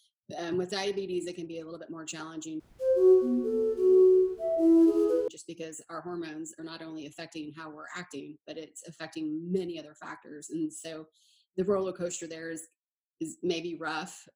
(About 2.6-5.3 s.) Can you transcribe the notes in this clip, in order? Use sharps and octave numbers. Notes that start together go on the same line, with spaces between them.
C5
F#4
B3
A4
F#4
E5
E4
G#4
B4